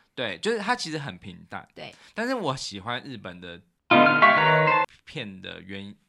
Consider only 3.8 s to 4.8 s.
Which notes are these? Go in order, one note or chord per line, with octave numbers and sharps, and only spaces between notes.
D3 B3 D#4 F4
F6
G#3 G4 E5 F5 C#6
D#3 B4 C#5 A#5
C5 A5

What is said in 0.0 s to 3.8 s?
对，就是他其实很平淡，对，但是我喜欢日本的。